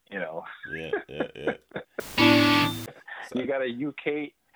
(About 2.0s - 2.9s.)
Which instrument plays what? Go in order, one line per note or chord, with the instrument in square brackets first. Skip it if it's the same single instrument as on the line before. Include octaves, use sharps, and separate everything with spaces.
[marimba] A2 B3 E4 [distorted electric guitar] D#3 C#4 [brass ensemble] D4